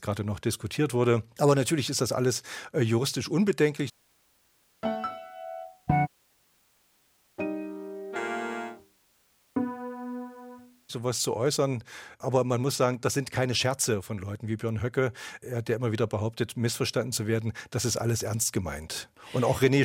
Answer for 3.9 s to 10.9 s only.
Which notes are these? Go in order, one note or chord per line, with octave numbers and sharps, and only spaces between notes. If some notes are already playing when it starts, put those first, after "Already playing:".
A3 E5 F#5
E6
F2 D3 F#5
G3 D#4 D#7
A#2 A3 A#3
B3